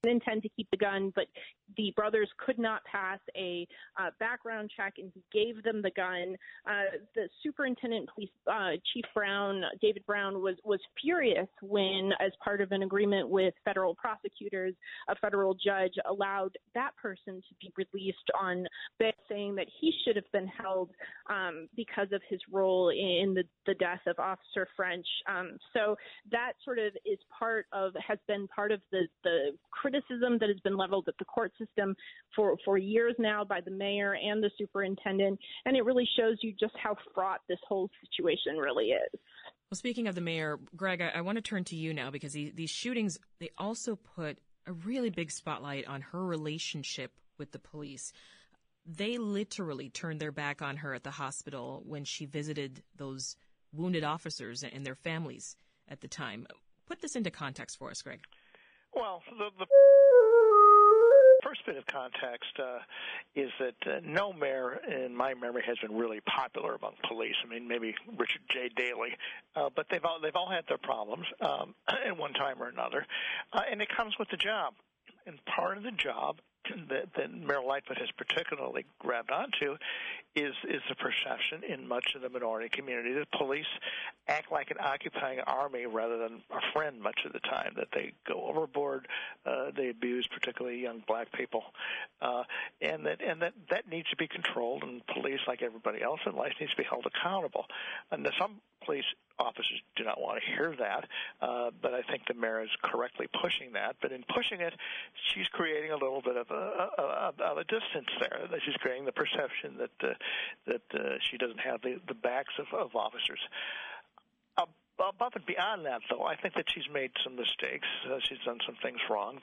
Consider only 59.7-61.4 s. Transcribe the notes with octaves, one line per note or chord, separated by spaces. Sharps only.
C#5
B4
A4
A#4
A4
G#4
A4
A#4
C#5
C5